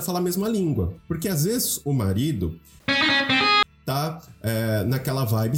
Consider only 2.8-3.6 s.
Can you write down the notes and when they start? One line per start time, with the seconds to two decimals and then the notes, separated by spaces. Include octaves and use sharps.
2.89 C#4
3.02 D#4
3.09 C#4
3.30 C4
3.41 G#4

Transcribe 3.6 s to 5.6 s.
tá é, naquela vibe